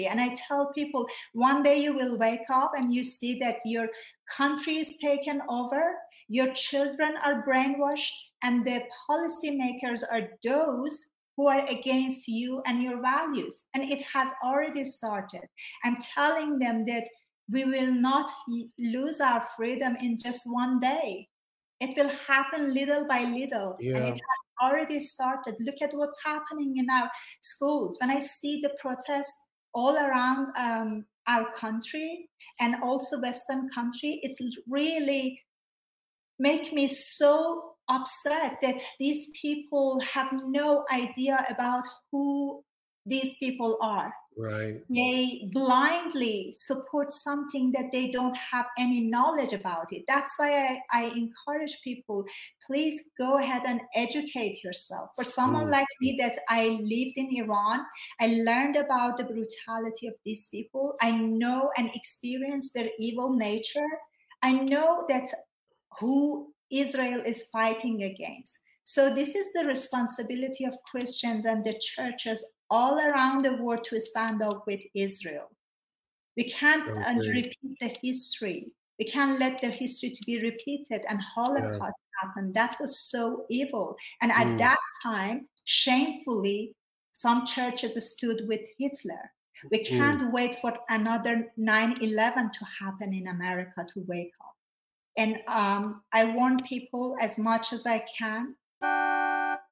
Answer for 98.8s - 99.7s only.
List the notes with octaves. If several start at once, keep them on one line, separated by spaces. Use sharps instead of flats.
D4 F#4 G5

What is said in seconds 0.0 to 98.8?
And I tell people one day you will wake up and you see that your country is taken over, your children are brainwashed, and the policymakers are those who are against you and your values. And it has already started. I'm telling them that we will not lose our freedom in just one day. It will happen little by little. Yeah. And it has already started. Look at what's happening in our schools. When I see the protests all around um, our country and also Western country, it really make me so upset that these people have no idea about who these people are. Right. They blindly support something that they don't have any knowledge about it. That's why I, I encourage people, please go ahead and educate yourself. For someone mm. like me that I lived in Iran, I learned about the brutality of these people. I know and experience their evil nature. I know that who Israel is fighting against. So, this is the responsibility of Christians and the churches all around the world to stand up with Israel. We can't okay. repeat the history. We can't let the history to be repeated and Holocaust yeah. happen. That was so evil. And at mm. that time, shamefully, some churches stood with Hitler. We mm. can't mm. wait for another 9 11 to happen in America to wake up. And um, I warn people as much as I can